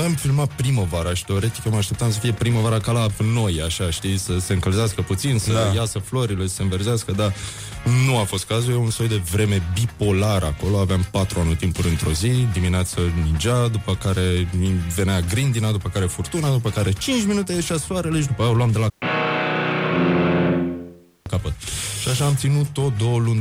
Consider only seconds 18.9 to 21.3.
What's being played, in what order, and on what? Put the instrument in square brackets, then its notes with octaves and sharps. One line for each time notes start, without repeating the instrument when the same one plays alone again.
[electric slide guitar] B2 D#3 F#3
[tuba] F2